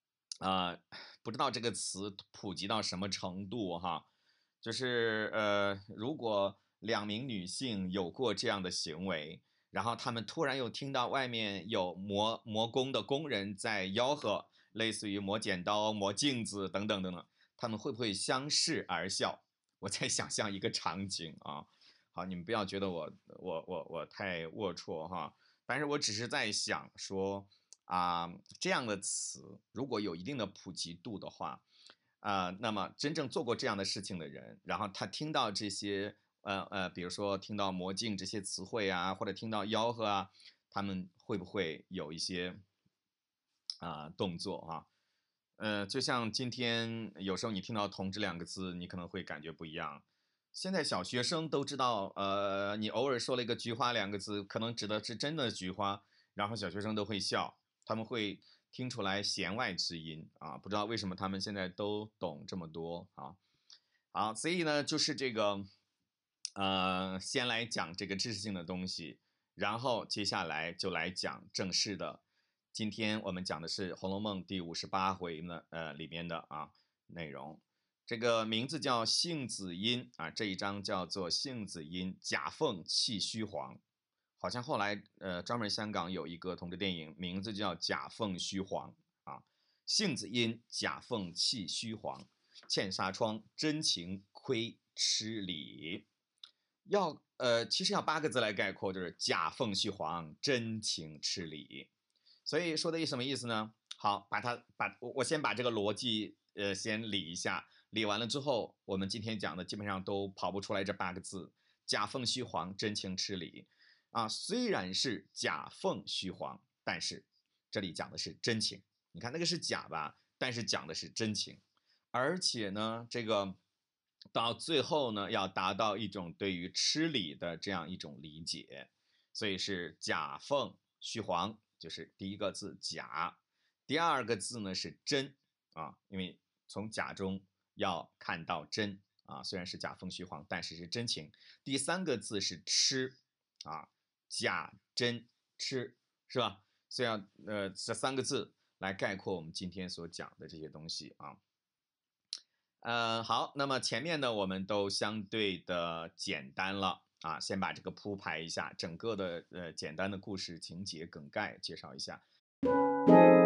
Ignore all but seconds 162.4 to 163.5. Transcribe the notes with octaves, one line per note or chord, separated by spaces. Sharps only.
C#4 B4
F3 C4 D#4 G#4 A4 D#5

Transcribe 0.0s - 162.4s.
啊，不知道这个词普及到什么程度哈，就是呃，如果两名女性有过这样的行为，然后她们突然又听到外面有磨磨工的工人在吆喝，类似于磨剪刀、磨镜子等等等等，他们会不会相视而笑？我在想象一个场景啊。好，你们不要觉得我我我我太龌龊哈，但是我只是在想说啊，这样的词如果有一定的普及度的话，啊，那么真正做过这样的事情的人，然后他听到这些呃呃，比如说听到魔镜这些词汇啊，或者听到吆喝啊，他们会不会有一些啊动作哈？呃，就像今天有时候你听到“同志”两个字，你可能会感觉不一样。现在小学生都知道，呃，你偶尔说了一个“菊花”两个字，可能指的是真的菊花，然后小学生都会笑，他们会听出来弦外之音啊，不知道为什么他们现在都懂这么多啊。好，所以呢，就是这个，呃，先来讲这个知识性的东西，然后接下来就来讲正式的。今天我们讲的是《红楼梦》第五十八回呢，呃，里面的啊内容。这个名字叫杏子阴啊，这一章叫做杏子阴假凤泣虚黄，好像后来呃专门香港有一个同志电影，名字叫假凤虚黄啊。杏子阴假凤泣虚黄，嵌纱窗真情亏痴里。要呃其实要八个字来概括，就是假凤虚黄，真情痴里。所以说的意什么意思呢？好，把它把我我先把这个逻辑呃先理一下。理完了之后，我们今天讲的基本上都跑不出来这八个字：假凤虚凰，真情吃理。啊，虽然是假凤虚凰，但是这里讲的是真情。你看那个是假吧，但是讲的是真情。而且呢，这个到最后呢，要达到一种对于吃理的这样一种理解，所以是假凤虚凰，就是第一个字假，第二个字呢是真啊，因为从假中。要看到真啊，虽然是假凤虚凰，但是是真情。第三个字是痴啊，假真痴是吧？所以要呃这三个字来概括我们今天所讲的这些东西啊。嗯，好，那么前面呢我们都相对的简单了啊，先把这个铺排一下，整个的呃简单的故事情节梗概介绍一下。